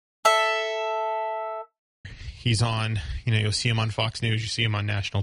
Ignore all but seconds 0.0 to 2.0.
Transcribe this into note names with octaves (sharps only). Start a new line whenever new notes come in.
A4 E5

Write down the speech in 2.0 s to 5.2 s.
He's on, you know, you'll see him on Fox News, you see him on national